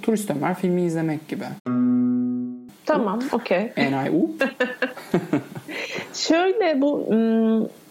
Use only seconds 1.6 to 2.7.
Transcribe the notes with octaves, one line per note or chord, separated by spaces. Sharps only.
B2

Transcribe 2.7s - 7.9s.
Tamam, okey. And I oop. Şöyle bu um,